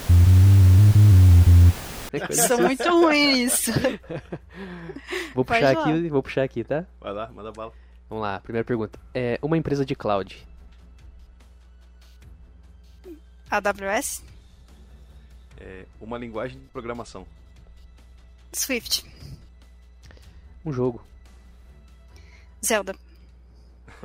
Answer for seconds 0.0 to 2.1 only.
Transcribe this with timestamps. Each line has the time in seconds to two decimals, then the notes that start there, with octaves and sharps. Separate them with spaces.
0.09 F2
0.26 F#2
0.43 G2
0.61 F#2
0.78 G#2
0.95 G#2
1.12 F#2
1.30 F2
1.46 F2